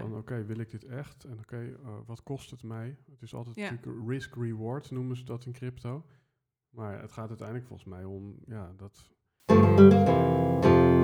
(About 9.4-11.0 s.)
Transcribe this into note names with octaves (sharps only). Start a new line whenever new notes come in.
G2 D3 F3 A3
F3
G3
A#3
F2 C3 E3
F2 C3 F3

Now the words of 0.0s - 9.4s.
van oké, wil ik dit echt? En oké, wat kost het mij? Het is altijd Ja. natuurlijk risk-reward, noemen ze dat in crypto. Maar het gaat uiteindelijk volgens mij om ja, dat